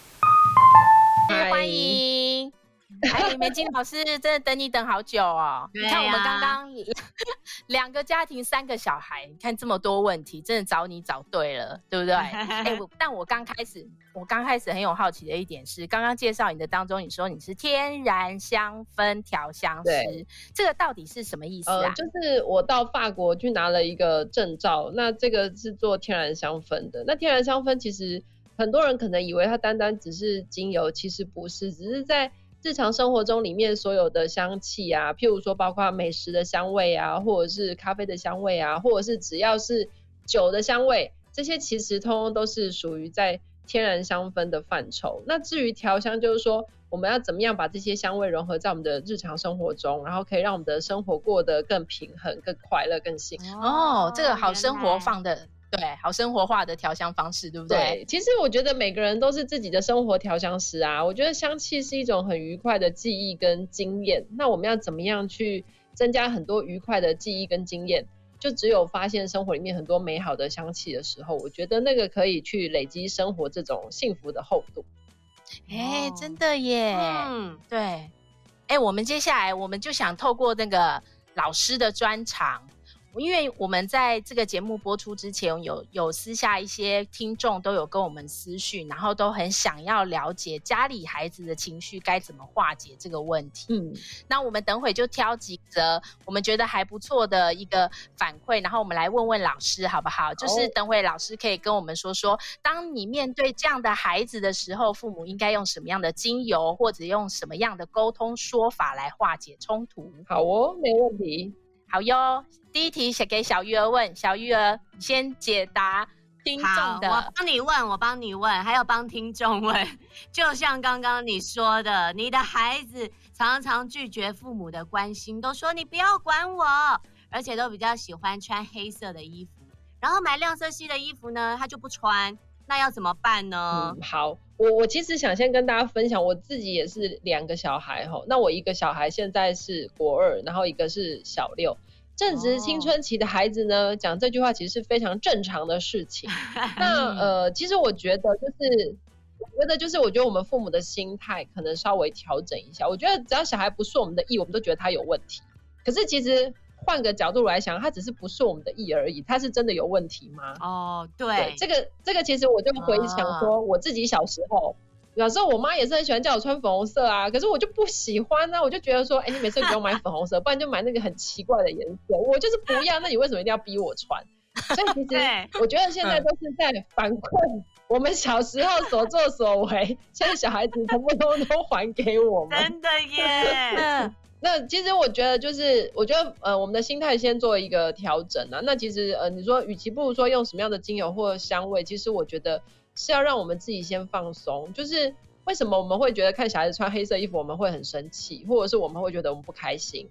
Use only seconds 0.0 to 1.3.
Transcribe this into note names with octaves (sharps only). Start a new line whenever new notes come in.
D#6
C6
A5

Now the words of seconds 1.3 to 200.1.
欢迎。哎，美金老师，真的等你等好久哦！你看我们刚刚两个家庭三个小孩，你看这么多问题，真的找你找对了，对不对？哎，但我刚开始，我刚开始很有好奇的一点是，刚刚介绍你的当中，你说你是天然香氛调香师，这个到底是什么意思啊？呃，就是我到法国去拿了一个证照，那这个是做天然香氛的。那天然香氛其实很多人可能以为它单单只是精油，其实不是，只是在。日常生活中里面所有的香气啊，譬如说包括美食的香味啊，或者是咖啡的香味啊，或者是只要是酒的香味，这些其实通通都是属于在天然香氛的范畴。那至于调香，就是说我们要怎么样把这些香味融合在我们的日常生活中，然后可以让我们的生活过得更平衡、更快乐、更幸福。哦，这个好生活放的。对，好生活化的调香方式，对不对？对，其实我觉得每个人都是自己的生活调香师啊。我觉得香气是一种很愉快的记忆跟经验。那我们要怎么样去增加很多愉快的记忆跟经验？就只有发现生活里面很多美好的香气的时候，我觉得那个可以去累积生活这种幸福的厚度。哎，真的耶！嗯，对。哎，我们接下来我们就想透过那个老师的专长。因为我们在这个节目播出之前，有有私下一些听众都有跟我们私讯，然后都很想要了解家里孩子的情绪该怎么化解这个问题。嗯，那我们等会就挑几则我们觉得还不错的一个反馈，然后我们来问问老师好不好？就是等会老师可以跟我们说说，当你面对这样的孩子的时候，父母应该用什么样的精油，或者用什么样的沟通说法来化解冲突？好哦，没问题。好哟，第一题写给小鱼儿问，小鱼儿先解答听众的。我帮你问，我帮你问，还有帮听众问。就像刚刚你说的，你的孩子常常拒绝父母的关心，都说你不要管我，而且都比较喜欢穿黑色的衣服，然后买亮色系的衣服呢，他就不穿，那要怎么办呢？嗯，好，我我其实想先跟大家分享，我自己也是两个小孩哈，那我一个小孩现在是国二，然后一个是小六。正值青春期的孩子呢，讲、哦、这句话其实是非常正常的事情。那呃，其实我觉得就是，我觉得就是，我觉得我们父母的心态可能稍微调整一下。我觉得只要小孩不顺我们的意，我们都觉得他有问题。可是其实换个角度来想，他只是不是我们的意而已，他是真的有问题吗？哦，对，对这个这个其实我就回想说，我自己小时候。有时候我妈也是很喜欢叫我穿粉红色啊，可是我就不喜欢啊，我就觉得说，哎、欸，你每次给我买粉红色，不然就买那个很奇怪的颜色，我就是不要。那你为什么一定要逼我穿？所以其实我觉得现在都是在反馈我们小时候所作所为， 现在小孩子全部都都还给我们。真的耶。那其实我觉得就是，我觉得呃，我们的心态先做一个调整啊。那其实呃，你说与其不如说用什么样的精油或香味，其实我觉得。是要让我们自己先放松，就是为什么我们会觉得看小孩子穿黑色衣服我们会很生气，或者是我们会觉得我们不开心？